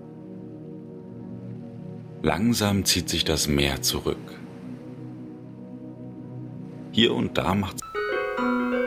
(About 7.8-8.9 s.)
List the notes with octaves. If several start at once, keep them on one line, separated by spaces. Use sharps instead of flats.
E6
G#4 D#6 F#6
F#4 B4 C5
B3 B4 B5 D#6 F6
F#4
B4 C5 G6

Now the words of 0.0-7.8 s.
Langsam zieht sich das Meer zurück. Hier und da macht